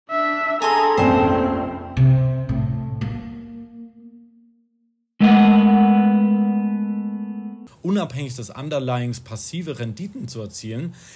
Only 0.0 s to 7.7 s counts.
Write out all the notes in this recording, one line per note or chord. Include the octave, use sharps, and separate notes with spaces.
D4 E5
G#4 A4 G#5 A#5 C6
F1 A#1 C4 C#4 C5
C3
A2
A#3
G#3 A3 B3 A#4 B4 F#5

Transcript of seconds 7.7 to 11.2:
unabhängig des Underlyings passive Renditen zu erzielen,